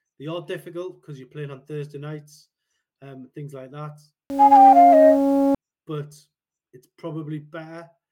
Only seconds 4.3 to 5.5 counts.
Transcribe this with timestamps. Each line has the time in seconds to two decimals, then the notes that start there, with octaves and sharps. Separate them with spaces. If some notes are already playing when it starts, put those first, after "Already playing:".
Already playing: C#4
4.39 G#5
4.51 G#5
4.56 G5
4.75 F5
4.93 D#5